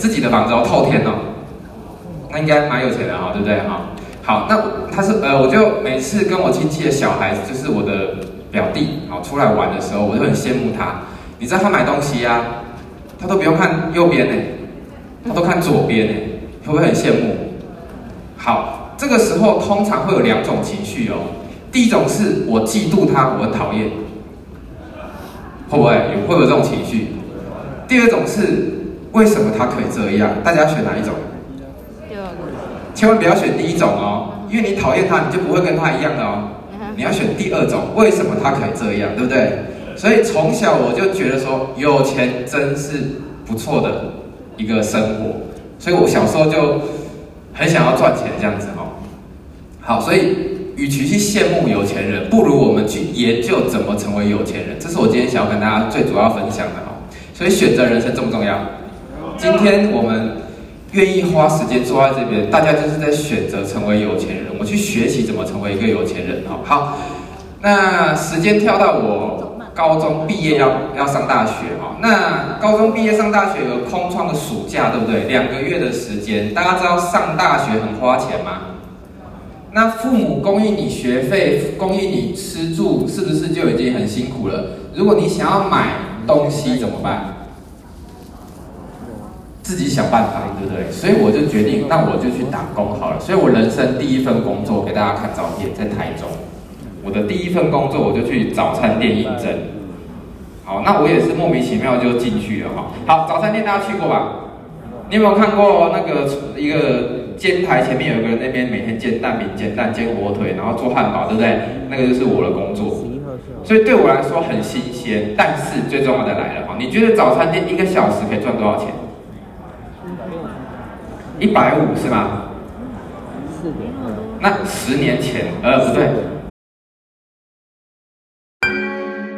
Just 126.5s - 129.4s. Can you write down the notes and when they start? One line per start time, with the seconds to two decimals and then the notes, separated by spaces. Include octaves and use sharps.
128.63 G#3 A3 C#4 F#4 G6 D7